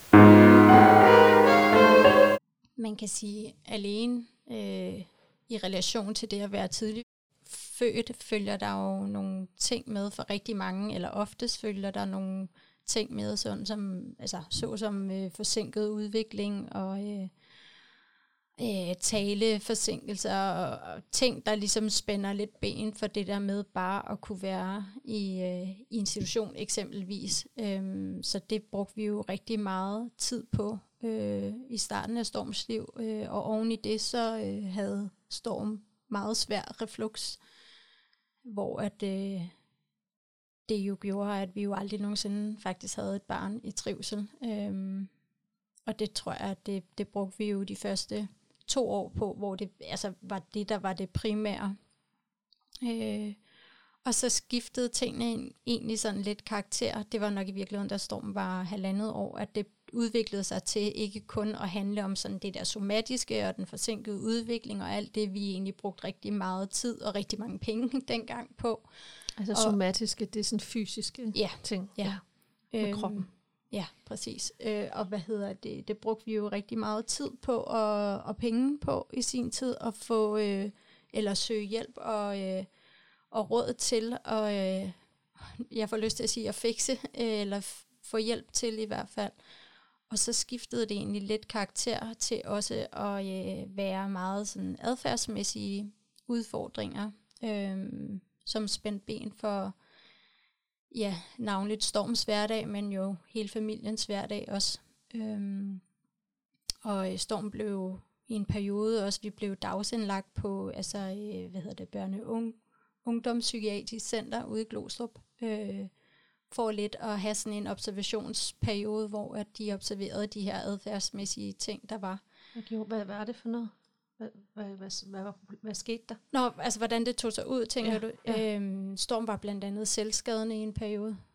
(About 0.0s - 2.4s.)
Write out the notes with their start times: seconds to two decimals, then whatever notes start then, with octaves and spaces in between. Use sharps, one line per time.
0.13 G#2 B3 D#4 F4
0.69 A2 F#5
1.01 G4 A#4 B4
1.44 C#5 F5
1.73 A3 C5
2.04 C#5